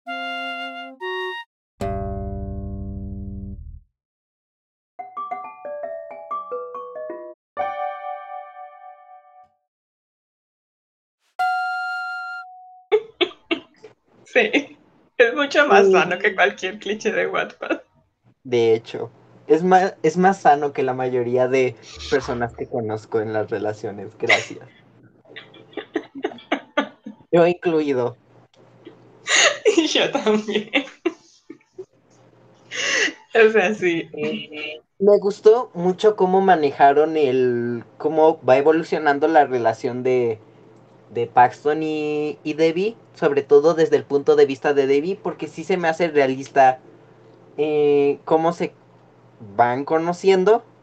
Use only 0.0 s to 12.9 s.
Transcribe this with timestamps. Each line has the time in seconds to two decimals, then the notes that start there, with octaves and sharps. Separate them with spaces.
0.07 C4 F5
1.00 F#4 A#5
1.81 D#1 C2 G2
4.99 F#5
5.17 D6
5.31 F#5
5.44 A5
5.65 D5
5.83 E5
6.11 G#5
6.31 D6
6.52 B4
6.75 C#6
6.96 D#5
7.10 F4
7.57 D5 F#5 G5
11.39 F#5 F6